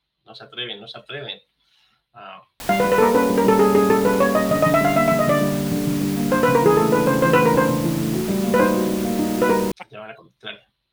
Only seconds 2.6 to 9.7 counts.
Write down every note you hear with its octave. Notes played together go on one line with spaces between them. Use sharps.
G3 F5
B4
G3
B4
A#3 A4 A#4
C#4 B4
G3
A#4
G3 A4
A#3 G#4
C#4 G#4
G3 A4
G3 B4
A#3 C#5
C#4 D#5
D3 D#5
D3 D#5
E5
G3 F5
A#3 E5
D3 E5
D#5
D3 D5
G3
A#3
D3
D3
G3
A#3
D4 C5
C#3 B4
A#4
E3 G#4
A3 A4
D4 B4
C#3 C5
E3 C5
A3 B4
A#4
D4 C5
C#3
E3
A3
F#4
G3
A#3
B4
D#4 C5
F#4
G3
A#3
D#4
F#4
B4
G3 A#4